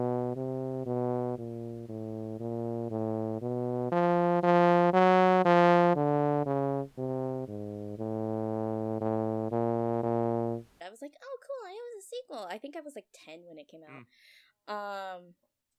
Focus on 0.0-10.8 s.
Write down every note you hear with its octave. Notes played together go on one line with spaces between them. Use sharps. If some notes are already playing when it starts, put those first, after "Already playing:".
Already playing: B2
C3
B2
A#2
A2
A#2
A2
B2
F3
F3
F#3
F3
D3
C#3
C3
G#2
A2
A2
A#2
A#2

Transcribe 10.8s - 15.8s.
I was like, oh cool, it was a sequel. I think I was like ten when it came out. Um,